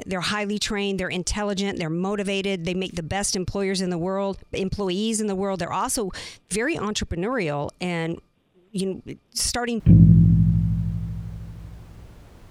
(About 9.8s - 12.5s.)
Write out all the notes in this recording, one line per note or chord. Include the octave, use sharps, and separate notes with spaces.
A#1 G#2 E3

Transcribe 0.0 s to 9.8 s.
they're highly trained they're intelligent they're motivated they make the best employers in the world employees in the world. They're also very entrepreneurial and you know, starting